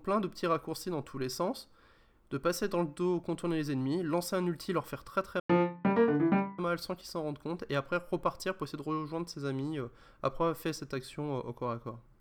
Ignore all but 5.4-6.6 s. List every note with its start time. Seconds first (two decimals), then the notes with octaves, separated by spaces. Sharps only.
5.49 F3
5.85 G3
5.96 A#3
6.08 D3
6.20 E3
6.32 G3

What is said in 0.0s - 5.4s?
plein de petits raccourcis dans tous les sens, de passer dans le dos, contourner les ennemis, lancer un ulti, leur faire très très